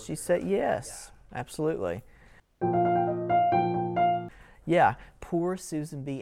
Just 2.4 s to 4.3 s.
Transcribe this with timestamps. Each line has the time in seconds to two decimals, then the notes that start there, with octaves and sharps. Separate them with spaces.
2.61 A#2 F3 G5
2.73 F5
2.85 F5
2.95 G5
3.07 D#5
3.29 F5
3.52 A#2 F3 G5
3.74 G5
3.96 F5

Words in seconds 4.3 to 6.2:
Yeah, poor Susan B.